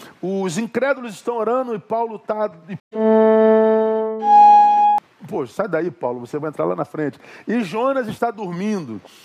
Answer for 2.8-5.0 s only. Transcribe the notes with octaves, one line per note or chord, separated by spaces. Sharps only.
A3
G#5